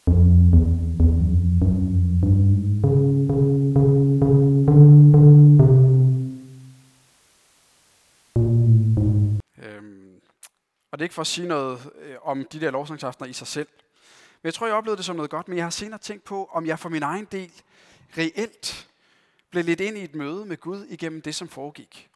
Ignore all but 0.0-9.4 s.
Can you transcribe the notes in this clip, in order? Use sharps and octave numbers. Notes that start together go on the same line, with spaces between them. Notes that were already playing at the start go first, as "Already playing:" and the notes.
F2
E2
E2
F#2
F2
F#2
F2
G2
G#2
C#3
C#3
C#3
C#3
D3
D3
C3
A#2
A2
G#2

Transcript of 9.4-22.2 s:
Øhm, og det er ikke for at sige noget øh, om de der lovsangsaftener i sig selv. Men jeg tror, jeg oplevede det som noget godt, men jeg har senere tænkt på, om jeg for min egen del reelt blev lidt ind i et møde med Gud igennem det, som foregik.